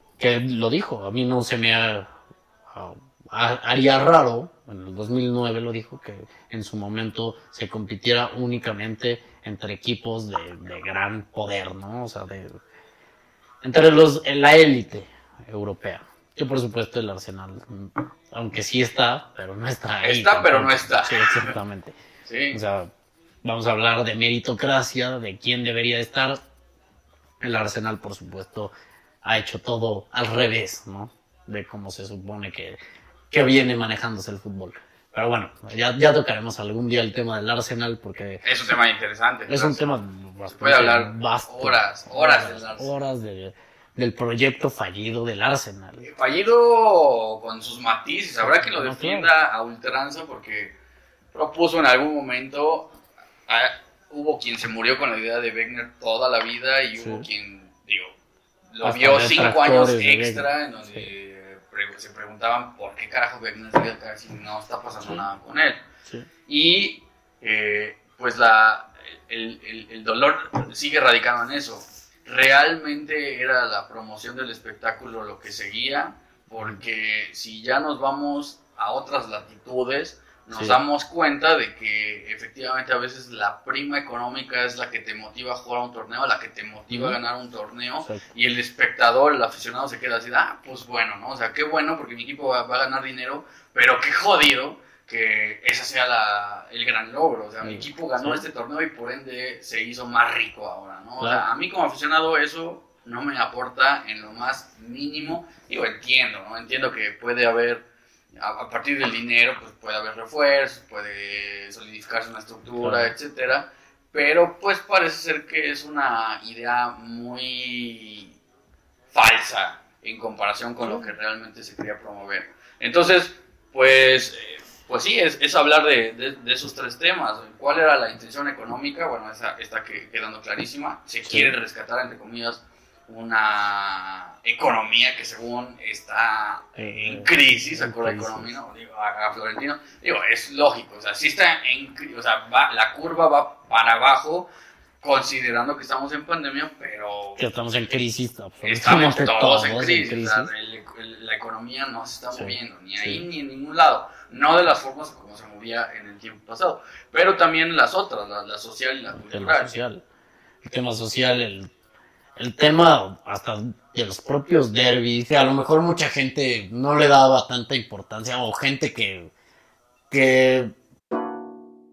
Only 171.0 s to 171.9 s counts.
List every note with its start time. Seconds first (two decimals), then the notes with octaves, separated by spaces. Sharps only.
171.11 A#3 D4 E4 F#4 B4